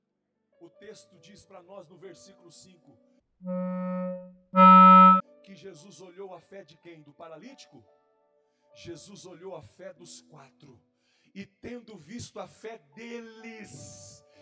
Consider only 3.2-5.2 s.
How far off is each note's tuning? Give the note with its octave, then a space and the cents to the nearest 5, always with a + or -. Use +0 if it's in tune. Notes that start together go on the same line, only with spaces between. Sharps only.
F#3 -25
F#3 +15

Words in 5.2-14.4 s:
que Jesus olhou a fé de quem? Do paralítico? Jesus olhou a fé dos quatro e, tendo visto a fé deles,